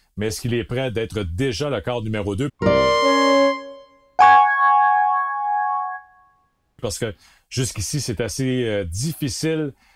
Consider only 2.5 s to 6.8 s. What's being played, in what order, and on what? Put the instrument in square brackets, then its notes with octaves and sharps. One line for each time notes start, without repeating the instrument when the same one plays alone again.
[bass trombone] C2 [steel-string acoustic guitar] A#4 D5 [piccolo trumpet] C6
[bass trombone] C#4 [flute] C#5
[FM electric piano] F#5 G#5 C#6 G#6